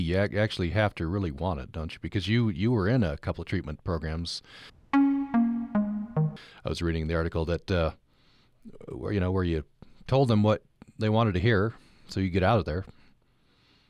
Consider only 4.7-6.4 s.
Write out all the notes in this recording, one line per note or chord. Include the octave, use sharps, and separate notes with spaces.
C#4
A#3
G#3
D#3